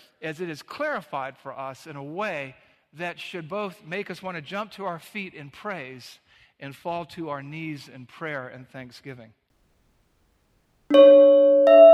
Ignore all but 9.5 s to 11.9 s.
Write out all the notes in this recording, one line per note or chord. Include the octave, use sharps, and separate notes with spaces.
D4 C#5
E5